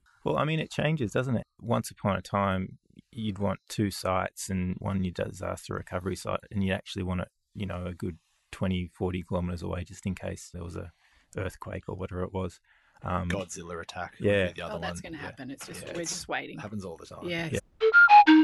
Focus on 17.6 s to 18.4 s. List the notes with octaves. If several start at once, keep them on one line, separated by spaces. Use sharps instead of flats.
A4
F6
G#5
D#4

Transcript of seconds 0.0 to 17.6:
Well, I mean, it changes, doesn't it? Once upon a time, you'd want two sites and one your disaster recovery site, and you actually want it, you know, a good 20, 40 kilometers away just in case there was a earthquake or whatever it was. Um, Godzilla attack. Yeah. The other oh, that's going to happen. It's just, yeah, we're just waiting. happens all the time. Yeah, yeah.